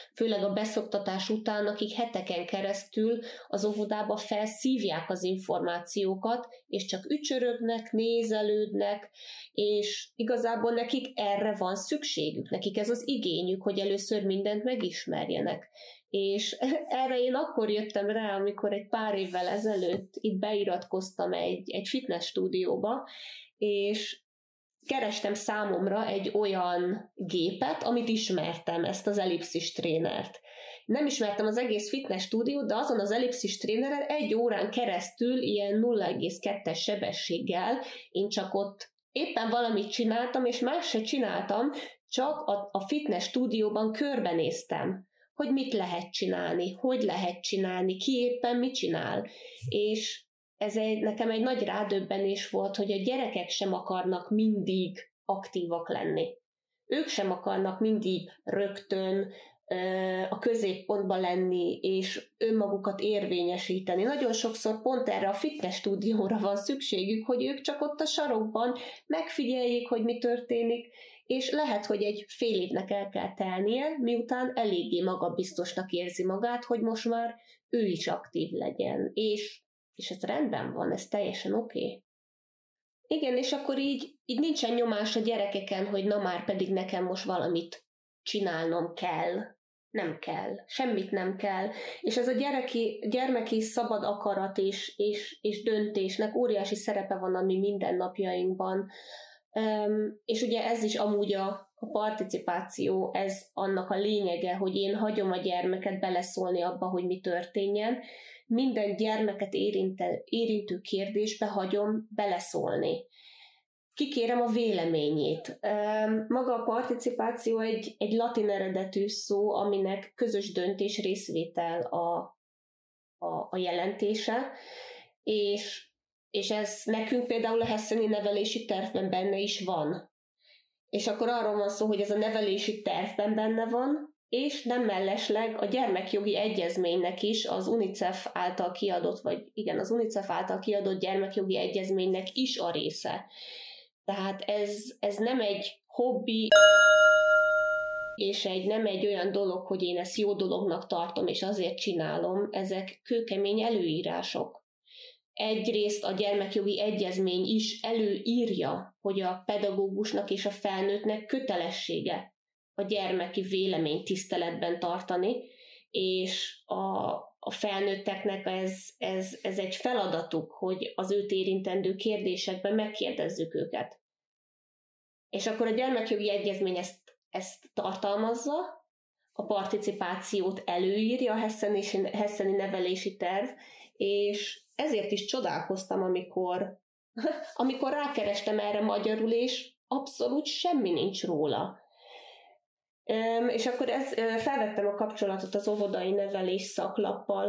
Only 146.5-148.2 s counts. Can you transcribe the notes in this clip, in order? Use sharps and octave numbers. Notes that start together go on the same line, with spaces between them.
D#5 F6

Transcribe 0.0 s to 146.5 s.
főleg a beszoktatás után, akik heteken keresztül az óvodába felszívják az információkat, és csak ücsörögnek, nézelődnek, és igazából nekik erre van szükségük, nekik ez az igényük, hogy először mindent megismerjenek. És erre én akkor jöttem rá, amikor egy pár évvel ezelőtt itt beiratkoztam egy, egy fitness stúdióba, és kerestem számomra egy olyan gépet, amit ismertem, ezt az ellipszis trénert. Nem ismertem az egész fitness stúdiót, de azon az ellipszis tréneren egy órán keresztül ilyen 0,2-es sebességgel én csak ott éppen valamit csináltam, és más se csináltam, csak a, a fitness stúdióban körbenéztem, hogy mit lehet csinálni, hogy lehet csinálni, ki éppen mit csinál. És ez egy, nekem egy nagy rádöbbenés volt, hogy a gyerekek sem akarnak mindig aktívak lenni. Ők sem akarnak mindig rögtön a középpontba lenni, és önmagukat érvényesíteni. Nagyon sokszor pont erre a fitness stúdióra van szükségük, hogy ők csak ott a sarokban megfigyeljék, hogy mi történik, és lehet, hogy egy fél évnek el kell telnie, miután eléggé magabiztosnak érzi magát, hogy most már ő is aktív legyen, és és ez rendben van, ez teljesen oké. Okay. Igen, és akkor így, így nincsen nyomás a gyerekeken, hogy na már pedig nekem most valamit csinálnom kell. Nem kell. Semmit nem kell. És ez a gyereki, gyermeki szabad akarat és, és, és döntésnek óriási szerepe van a mi mindennapjainkban. Um, és ugye ez is amúgy a, a participáció, ez annak a lényege, hogy én hagyom a gyermeket beleszólni abba, hogy mi történjen, minden gyermeket érinte, érintő kérdésbe hagyom beleszólni. kikérem a véleményét. Maga a participáció egy, egy latin eredetű szó, aminek közös döntés részvétel a, a, a jelentése, és, és ez nekünk például a Hesseni nevelési tervben benne is van. És akkor arról van szó, hogy ez a nevelési tervben benne van, és nem mellesleg a gyermekjogi egyezménynek is az UNICEF által kiadott, vagy igen, az UNICEF által kiadott gyermekjogi egyezménynek is a része. Tehát ez, ez nem egy hobbi,